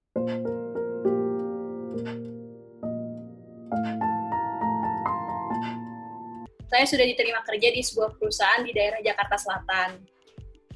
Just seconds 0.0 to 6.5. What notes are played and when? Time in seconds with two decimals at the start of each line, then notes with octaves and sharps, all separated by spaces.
0.16 A#2 C5
0.45 A#4
0.75 A#4
1.05 A#2 G4
1.94 A#2 A#4
2.83 A#2 D#5
3.72 A2 F5
4.01 A5
4.32 A#5
4.61 A2 A#5
4.83 A5
5.06 C6
5.28 A#5
5.50 A#2 A5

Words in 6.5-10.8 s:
saya sudah diterima kerja di sebuah perusahaan di daerah Jakarta Selatan.